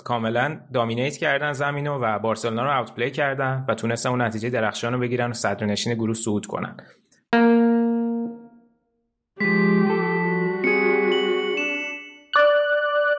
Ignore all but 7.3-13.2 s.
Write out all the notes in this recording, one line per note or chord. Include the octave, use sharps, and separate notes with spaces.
A#3
F3 G#3 G4 B6
F3 A4
G3 F#4
C4 G4 G#4 C#7
F#7
D4 E7
D5 F#6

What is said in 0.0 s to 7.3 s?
کاملا دامینیت کردن زمینو و بارسلونا رو اوت پلی کردن و تونستن اون نتیجه درخشان رو بگیرن و صدرنشین گروه صعود کنن.